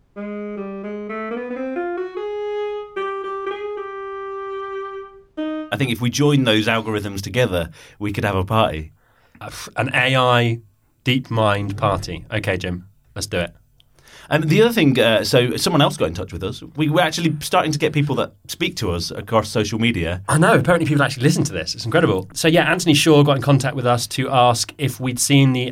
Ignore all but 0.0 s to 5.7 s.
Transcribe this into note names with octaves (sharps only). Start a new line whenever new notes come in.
G#3
G3
G#3
A3
A#3
B3
B3
C4
F4
F#4
G#4
G4
G4
G4
G#4
G4
D#4